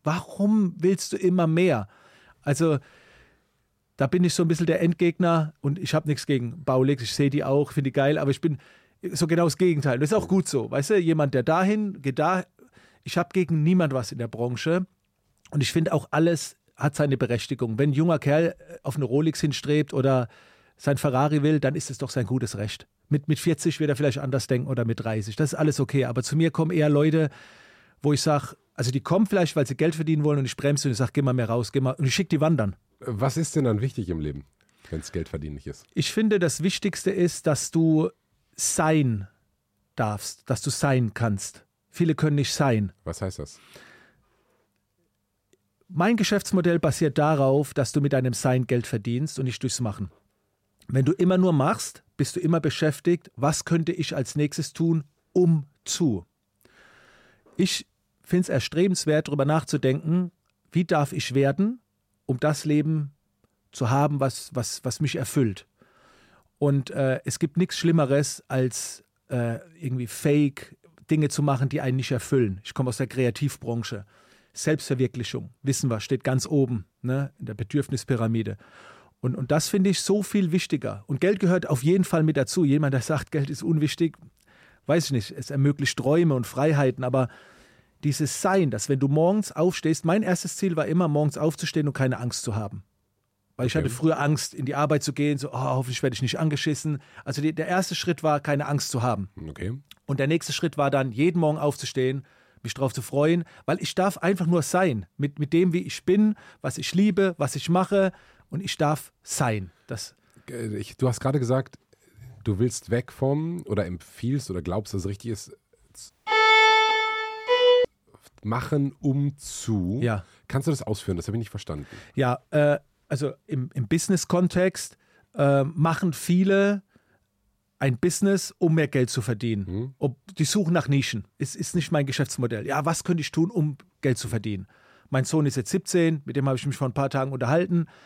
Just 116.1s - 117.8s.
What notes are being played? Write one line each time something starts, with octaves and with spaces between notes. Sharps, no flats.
A4
B4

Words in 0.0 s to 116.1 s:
Warum willst du immer mehr? Also da bin ich so ein bisschen der Endgegner und ich habe nichts gegen Baulix, ich sehe die auch, finde die geil, aber ich bin so genau das Gegenteil. Das ist auch gut so, weißt du, jemand, der dahin geht, da, ich habe gegen niemand was in der Branche und ich finde auch alles hat seine Berechtigung. Wenn ein junger Kerl äh, auf eine Rolex hinstrebt oder sein Ferrari will, dann ist es doch sein gutes Recht. Mit, mit 40 wird er vielleicht anders denken oder mit 30. Das ist alles okay. Aber zu mir kommen eher Leute, wo ich sage, also die kommen vielleicht, weil sie Geld verdienen wollen und ich bremse und ich sage, geh mal mehr raus, geh mal und ich schicke die wandern. Was ist denn dann wichtig im Leben? wenn es Geld verdienen nicht ist? Ich finde, das Wichtigste ist, dass du sein darfst, dass du sein kannst. Viele können nicht sein. Was heißt das? Mein Geschäftsmodell basiert darauf, dass du mit deinem Sein Geld verdienst und nicht durchs Machen. Wenn du immer nur machst, bist du immer beschäftigt, was könnte ich als nächstes tun, um zu. Ich finde es erstrebenswert, darüber nachzudenken, wie darf ich werden, um das Leben zu haben, was, was, was mich erfüllt. Und äh, es gibt nichts Schlimmeres, als äh, irgendwie Fake Dinge zu machen, die einen nicht erfüllen. Ich komme aus der Kreativbranche. Selbstverwirklichung, wissen wir, steht ganz oben ne, in der Bedürfnispyramide. Und, und das finde ich so viel wichtiger. Und Geld gehört auf jeden Fall mit dazu. Jemand, der sagt, Geld ist unwichtig, weiß ich nicht, es ermöglicht Träume und Freiheiten, aber dieses Sein, dass wenn du morgens aufstehst, mein erstes Ziel war immer, morgens aufzustehen und keine Angst zu haben. Weil ich Okay. hatte früher Angst, in die Arbeit zu gehen, so, oh, hoffentlich werde ich nicht angeschissen. Also die, der erste Schritt war, keine Angst zu haben. Okay. Und der nächste Schritt war dann, jeden Morgen aufzustehen, mich drauf zu freuen, weil ich darf einfach nur sein, mit, mit dem, wie ich bin, was ich liebe, was ich mache und ich darf sein. Das, Äh, Ich, du hast gerade gesagt, du willst weg vom oder empfiehlst oder glaubst, dass es richtig ist,